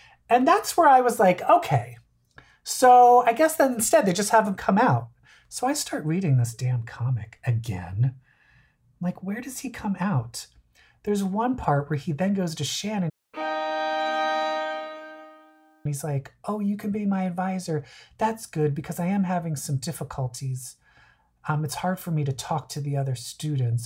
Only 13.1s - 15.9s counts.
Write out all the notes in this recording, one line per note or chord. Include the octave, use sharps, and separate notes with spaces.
D#4 G5